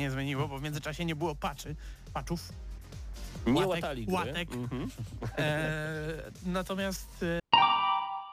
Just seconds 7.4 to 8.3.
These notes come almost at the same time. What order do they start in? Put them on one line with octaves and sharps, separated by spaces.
A#5 G5 D6 B5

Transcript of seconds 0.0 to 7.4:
nie zmieniło, bo w międzyczasie nie było patchy, patchów. Nie łatek, łatali gry. łatek. Mhm. E, natomiast